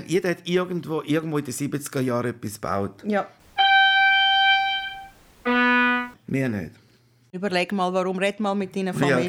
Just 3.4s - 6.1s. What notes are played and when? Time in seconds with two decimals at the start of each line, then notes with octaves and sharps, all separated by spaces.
3.58 G5
5.46 B3